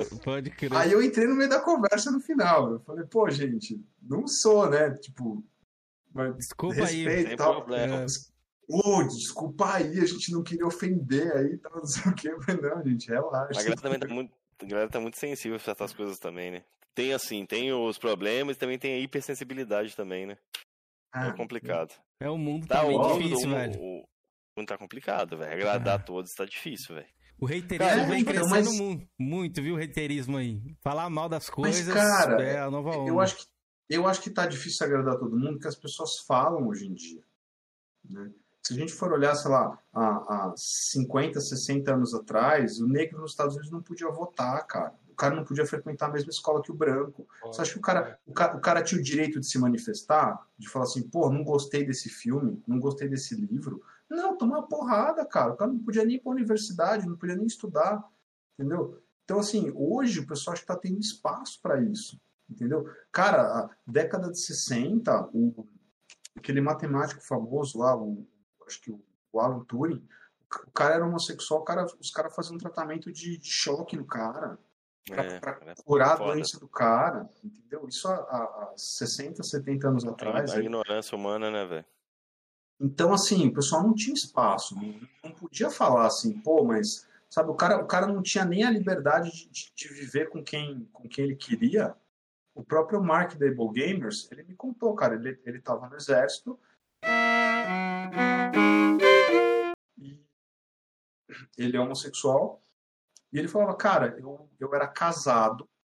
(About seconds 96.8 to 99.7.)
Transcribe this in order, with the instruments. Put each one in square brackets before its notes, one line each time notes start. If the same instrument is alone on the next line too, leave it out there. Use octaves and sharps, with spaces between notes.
[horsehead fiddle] A#3 E5
F#3
F#3 B3
[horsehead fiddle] G#3 C#5 [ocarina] D#4
[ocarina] G4 [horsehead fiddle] C5 D5
[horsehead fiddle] F4 [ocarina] A#4